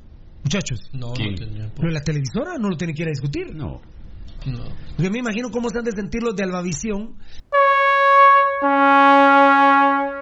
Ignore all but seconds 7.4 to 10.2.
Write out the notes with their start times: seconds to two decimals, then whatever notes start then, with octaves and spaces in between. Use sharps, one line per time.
7.54 C#5
8.63 C#4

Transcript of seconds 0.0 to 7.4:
Muchachos. No, ¿Quién? no tenía. Pero la televisora no lo tiene que ir a discutir. No. No. Yo me imagino cómo se han de sentir los de Albavisión